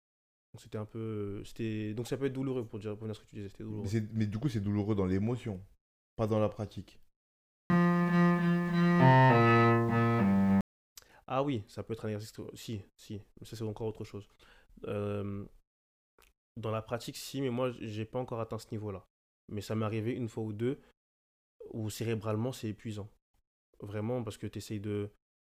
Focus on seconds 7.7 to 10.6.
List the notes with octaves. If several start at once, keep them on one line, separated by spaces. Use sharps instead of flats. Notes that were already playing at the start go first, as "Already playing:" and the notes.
Already playing: F3
F3
F3
F3
C3
A#2
A#2
G2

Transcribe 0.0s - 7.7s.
Donc c'était un peu. c'était Donc ça peut être douloureux pour dire pour ce que tu disais, c'était douloureux. mais du coup, c'est douloureux dans l'émotion, pas dans la pratique.